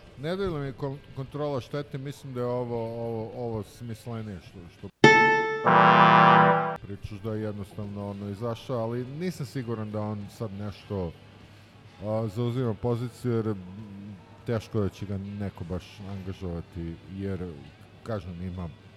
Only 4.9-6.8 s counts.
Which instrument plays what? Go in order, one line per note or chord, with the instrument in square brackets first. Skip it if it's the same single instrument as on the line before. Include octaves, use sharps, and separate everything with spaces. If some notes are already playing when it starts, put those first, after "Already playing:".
[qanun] A4
[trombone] A#2 [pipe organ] E3 G3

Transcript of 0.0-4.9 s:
Ne deluje mi kon- kontrola štete, mislim da je ovo, ovo, ovo smislenije što, što